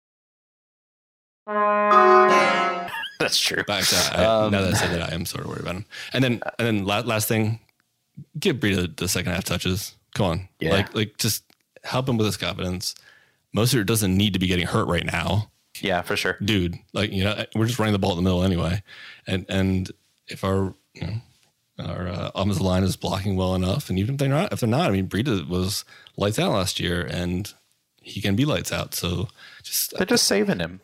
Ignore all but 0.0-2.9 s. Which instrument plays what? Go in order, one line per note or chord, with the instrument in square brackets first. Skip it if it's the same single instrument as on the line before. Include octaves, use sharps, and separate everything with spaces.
[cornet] G#3
[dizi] F#4 [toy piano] D#6
[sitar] F#3 C4 F4 [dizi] F5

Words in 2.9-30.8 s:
that's true. But actually, I, now that I say that, I am sort of worried about him. And then and then la- last thing, give Breida the second half touches. Come on, Yeah. like like just help him with his confidence. Mostert doesn't need to be getting hurt right now. Yeah, for sure. dude. Like you know, we're just running the ball in the middle anyway, and and if our you know our uh, offensive line is blocking well enough, and even if they're not, if they're not, I mean, Breida was lights out last year, and he can be lights out. So just They're just saving him.